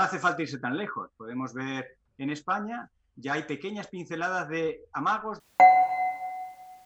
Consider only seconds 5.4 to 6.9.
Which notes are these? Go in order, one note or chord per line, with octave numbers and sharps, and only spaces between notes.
F#5